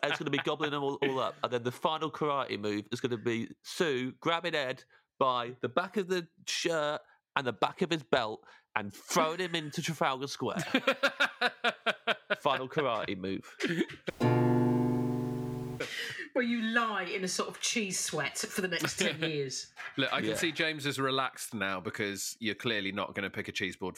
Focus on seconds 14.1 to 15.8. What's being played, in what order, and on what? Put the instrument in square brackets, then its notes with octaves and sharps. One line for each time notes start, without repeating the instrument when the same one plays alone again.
[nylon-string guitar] B2 D3 B3 F4 F5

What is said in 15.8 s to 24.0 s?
Where you lie in a sort of cheese sweat for the next 10 years. Look, I can Yeah. see James is relaxed now because you're clearly not going to pick a cheese board